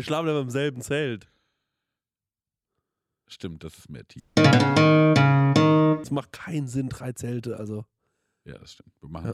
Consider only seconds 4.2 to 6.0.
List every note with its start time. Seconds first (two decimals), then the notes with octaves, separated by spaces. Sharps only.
4.37 D#3
4.44 C#3
4.53 B2
4.60 C#3
4.76 D#3
5.16 C#3
5.56 D#3